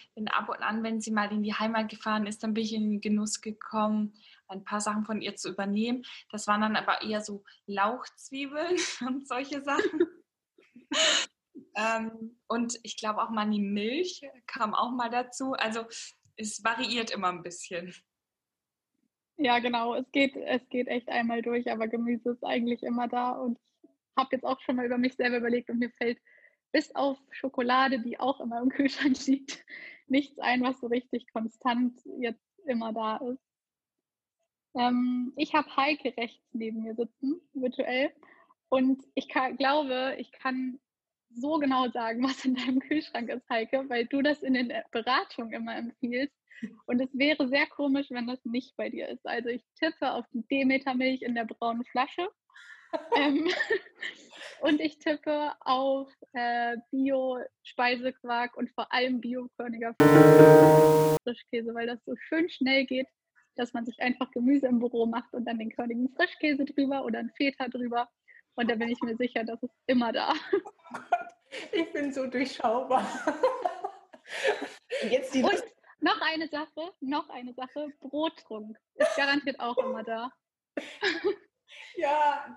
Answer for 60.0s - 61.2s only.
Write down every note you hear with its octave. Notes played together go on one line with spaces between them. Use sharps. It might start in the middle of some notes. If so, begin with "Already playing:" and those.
Already playing: D3 D#3
D#3
D#3
D#3